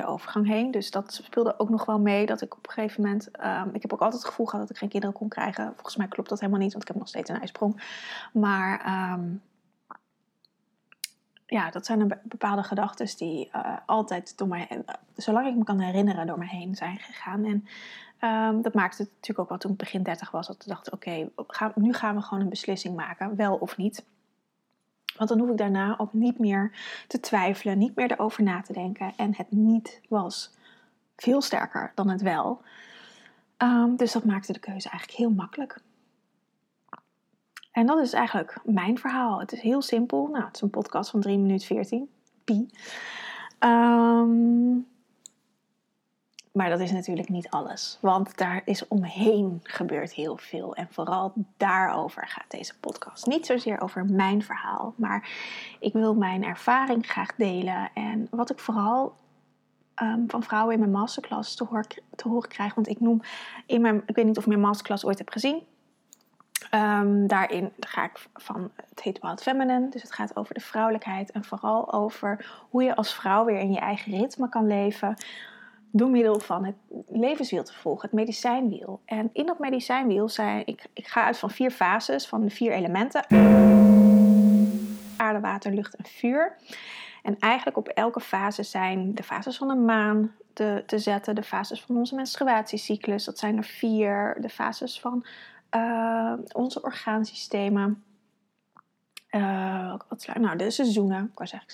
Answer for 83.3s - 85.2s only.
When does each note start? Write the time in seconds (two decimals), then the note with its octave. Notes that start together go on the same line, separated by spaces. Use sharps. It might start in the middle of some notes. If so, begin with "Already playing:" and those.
83.31 G#3 A3 F#4 A#4 C5 E5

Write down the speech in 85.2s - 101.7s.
aarde, water, lucht en vuur. En eigenlijk op elke fase zijn de fases van de maan te, te zetten, de fases van onze menstruatiecyclus, dat zijn er vier, de fases van uh, onze orgaansystemen. Uh, wat sla, nou, de seizoenen. Ik wou zeggen, ik